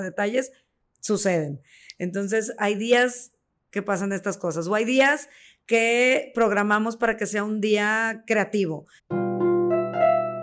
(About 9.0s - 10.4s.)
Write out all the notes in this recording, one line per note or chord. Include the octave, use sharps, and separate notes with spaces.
B2 G3 F4
F4
E5
F5
E5